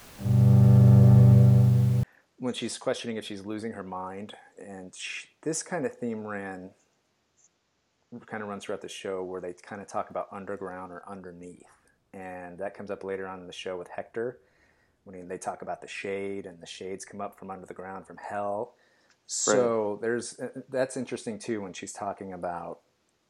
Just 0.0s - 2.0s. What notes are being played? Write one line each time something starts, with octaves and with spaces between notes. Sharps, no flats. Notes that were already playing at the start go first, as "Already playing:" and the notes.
G2 B2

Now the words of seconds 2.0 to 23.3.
when she's questioning if she's losing her mind, and sh this kind of theme ran kind of runs throughout the show where they kind of talk about underground or underneath, and that comes up later on in the show with Hector when they talk about the shade and the shades come up from under the ground from hell. So there's uh, that's interesting too when she's talking about